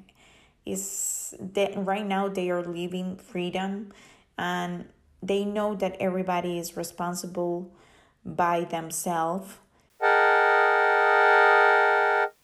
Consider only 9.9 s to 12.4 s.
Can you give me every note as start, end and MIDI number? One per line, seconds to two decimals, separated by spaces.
10.02 12.24 68
10.02 12.24 70
10.02 12.24 75
10.02 12.24 78
10.02 12.24 79
10.02 12.24 81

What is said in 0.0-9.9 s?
is that right now they are living freedom and they know that everybody is responsible by themselves